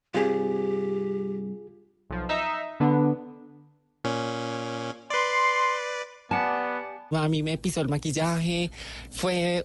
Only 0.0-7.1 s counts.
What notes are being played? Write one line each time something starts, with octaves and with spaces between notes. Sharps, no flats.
G2 C3 C4 F4 G4 G#4
B1 F3
D#4 E5
D3 B3 D4
A#2 C#4
B4 D5 C6
B3 G4 D5 F#5 G#5 A5